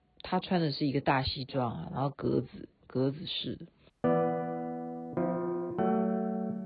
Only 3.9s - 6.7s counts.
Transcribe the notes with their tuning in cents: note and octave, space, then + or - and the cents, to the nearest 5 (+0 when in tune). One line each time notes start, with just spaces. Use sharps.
E3 +15 B3 +0 D5 +0
F3 +0 C4 -45 E4 -35
F#3 +35 A3 +20 F#5 +35